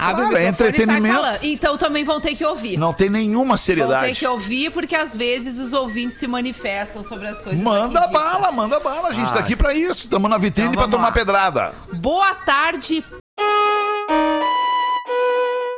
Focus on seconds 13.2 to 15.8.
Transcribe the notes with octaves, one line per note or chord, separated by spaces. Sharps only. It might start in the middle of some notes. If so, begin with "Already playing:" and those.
G#4 D#6
D#4 D5
B5
B4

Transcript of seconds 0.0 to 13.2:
Abre Claro, é e sai entretenimento. Então também vão ter que ouvir. Não tem nenhuma Vão ter seriedade. que ouvir, porque às vezes os ouvintes se manifestam sobre as coisas. Manda bala, manda bala. A gente tá aqui pra isso. Estamos na vitrine Então pra tomar lá. pedrada. Boa tarde,